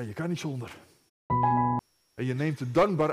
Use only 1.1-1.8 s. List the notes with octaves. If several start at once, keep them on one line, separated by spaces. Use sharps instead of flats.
B2 B5
G#5
B3
B5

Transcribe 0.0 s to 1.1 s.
je kan niet zonder.